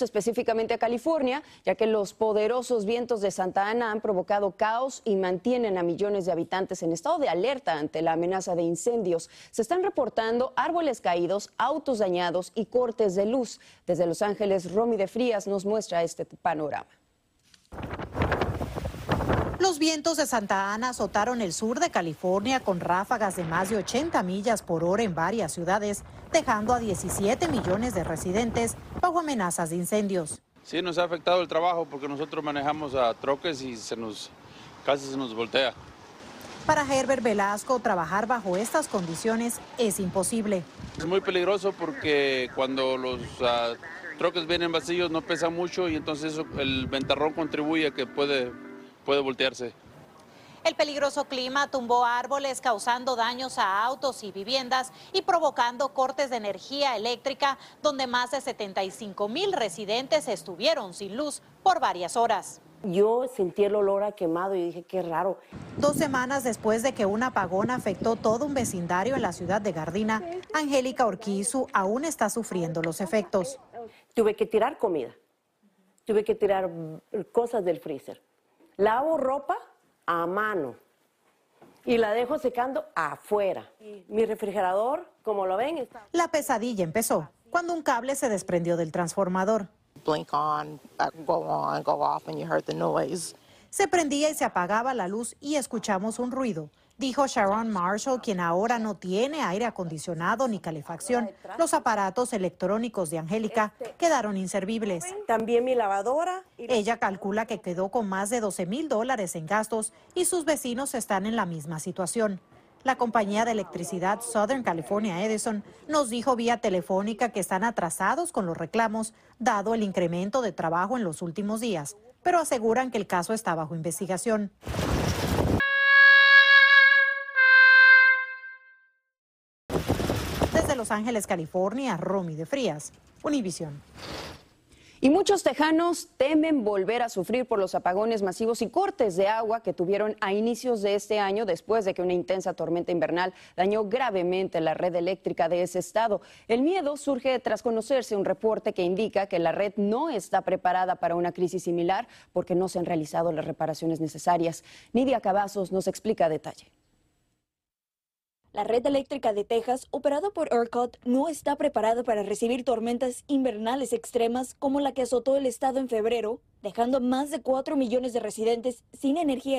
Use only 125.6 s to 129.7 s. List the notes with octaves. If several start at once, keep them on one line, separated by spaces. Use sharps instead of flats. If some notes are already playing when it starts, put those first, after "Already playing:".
Already playing: C#5
C5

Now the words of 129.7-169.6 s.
Los Ángeles, California, Romy de Frías, Univisión. Y muchos tejanos temen volver a sufrir por los apagones masivos y cortes de agua que tuvieron a inicios de este año después de que una intensa tormenta invernal dañó gravemente la red eléctrica de ese estado. El miedo surge tras conocerse un reporte que indica que la red no está preparada para una crisis similar porque no se han realizado las reparaciones necesarias. Nidia Cavazos nos explica detalle. La red eléctrica de Texas, operada por ERCOT, no está preparada para recibir tormentas invernales extremas como la que azotó el estado en febrero, dejando más de 4 millones de residentes sin energía